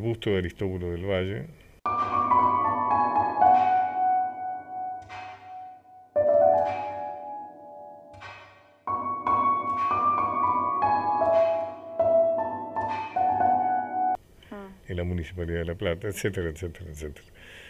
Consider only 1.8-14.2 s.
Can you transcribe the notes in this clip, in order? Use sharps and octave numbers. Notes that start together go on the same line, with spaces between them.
D6
D6
C#6
B5
C#6
A5
G#5
G#5
F#5
D5
E5
F#5
G#5
C#6
C#6
D6
C#6
B5
G#5
E5
E5
A5
A5
F#5
G#5
F#5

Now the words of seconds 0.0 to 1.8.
El busto de Aristóbulo del Valle